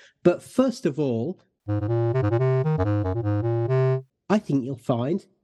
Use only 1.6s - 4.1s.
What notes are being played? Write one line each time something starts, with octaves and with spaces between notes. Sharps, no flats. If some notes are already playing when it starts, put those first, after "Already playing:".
G#2
G#2
A#2
C3
G#2
A#2
C3
D#3
F#2
G#2
F#2
A#2
G#2
A#2
C3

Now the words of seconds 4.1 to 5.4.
I think you'll find